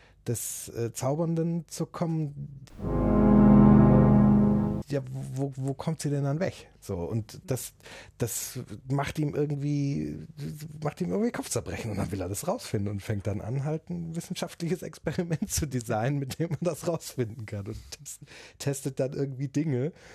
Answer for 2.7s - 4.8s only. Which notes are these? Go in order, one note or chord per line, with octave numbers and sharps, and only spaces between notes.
G#1 E2 C3 G#3